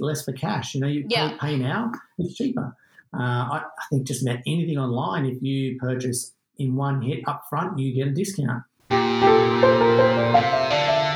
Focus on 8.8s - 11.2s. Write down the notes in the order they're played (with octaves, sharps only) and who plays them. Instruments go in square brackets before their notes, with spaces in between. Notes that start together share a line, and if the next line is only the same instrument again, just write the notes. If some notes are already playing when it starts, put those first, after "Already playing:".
[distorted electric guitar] A#2 [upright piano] G4
[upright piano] G4
A4
C5
A#4
C5
D5
[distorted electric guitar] C3 [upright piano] F5
[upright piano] E5
[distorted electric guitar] D3 [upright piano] D5
[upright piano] E5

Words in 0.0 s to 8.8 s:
less for cash. You know, you yeah. pay, now, it's cheaper. Uh, I, I, think just about anything online, if you purchase in one hit up front, you get a discount.